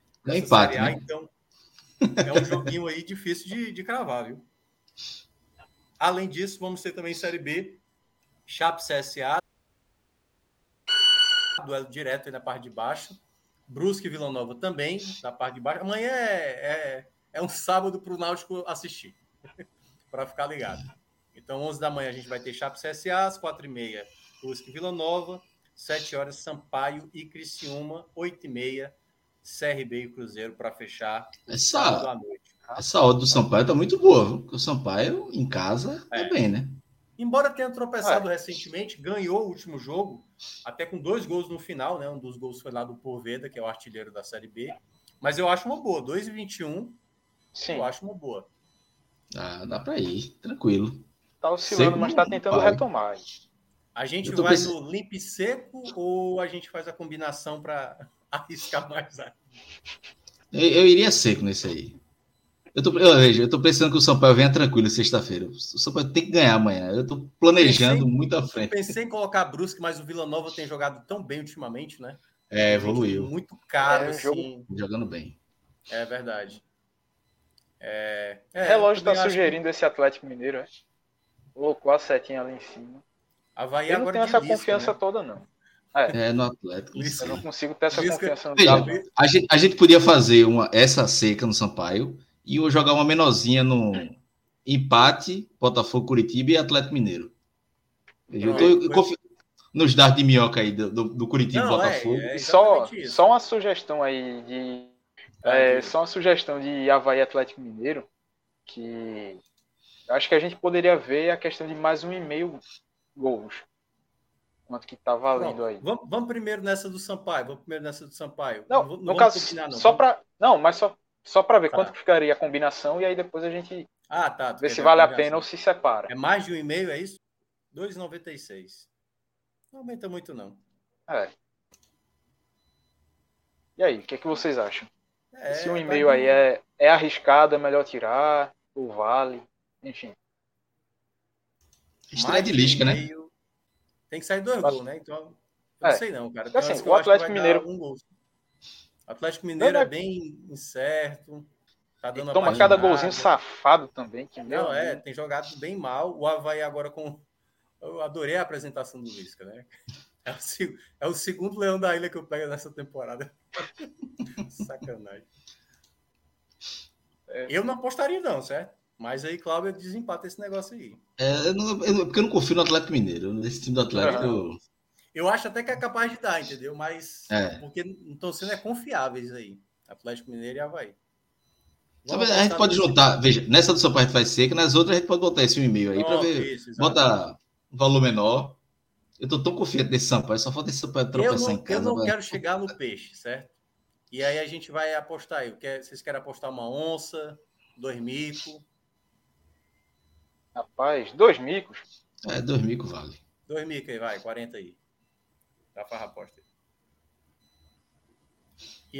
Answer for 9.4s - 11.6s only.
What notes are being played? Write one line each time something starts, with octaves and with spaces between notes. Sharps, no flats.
F#6